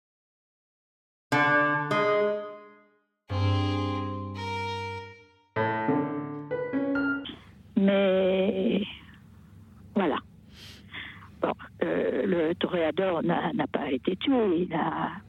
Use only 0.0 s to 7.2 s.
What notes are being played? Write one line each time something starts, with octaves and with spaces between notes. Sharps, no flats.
D3
G#3
G2 C4 G#4
A#4
A2
D3
B4
C#4
F6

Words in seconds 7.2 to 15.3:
mais voilà. Bon, euh, le toréador n'a pas été tué, il a,